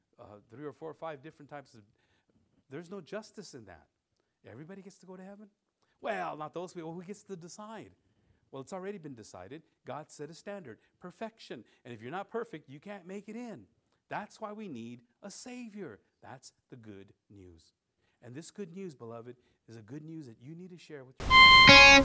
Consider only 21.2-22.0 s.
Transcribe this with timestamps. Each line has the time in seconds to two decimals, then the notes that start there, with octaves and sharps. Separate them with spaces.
21.31 C6
21.69 C#4